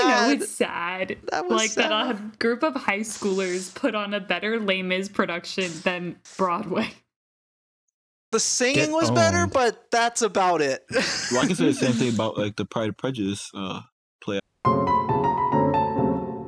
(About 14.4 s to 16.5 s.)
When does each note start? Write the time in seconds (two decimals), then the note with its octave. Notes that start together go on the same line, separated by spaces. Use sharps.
14.65 F#2 C#3 F#3 A3 C4 C6
14.87 B5
15.08 E2 C#3 F#3 A5
15.24 A#5
15.38 B5
15.52 F#2 D3 F#3 A3 C4 A#5
15.74 A5
15.95 D#2 C#3 F#3 A3 C4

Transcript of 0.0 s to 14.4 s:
sad. you know it's sad. That was like that a group of high schoolers put on a better Les Mis production than Broadway. the singing Get was better, but that's about it. Well, I can say the same thing about like the Pride and Prejudice uh, play